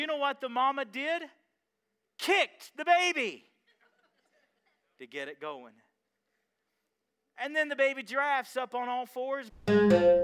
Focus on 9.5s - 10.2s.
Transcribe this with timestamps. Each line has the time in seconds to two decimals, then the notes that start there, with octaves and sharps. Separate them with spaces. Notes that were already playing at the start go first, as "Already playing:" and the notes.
9.68 G#3
9.90 F3